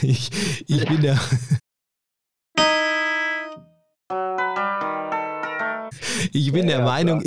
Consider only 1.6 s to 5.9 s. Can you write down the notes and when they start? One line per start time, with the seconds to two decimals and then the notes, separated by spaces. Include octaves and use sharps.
2.58 D#4 E4
4.10 F#3
4.38 B4
4.56 G3
4.81 D#3
5.12 A4
5.43 A#4
5.59 A3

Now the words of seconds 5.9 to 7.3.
ich bin ja, der ja, Meinung, klar.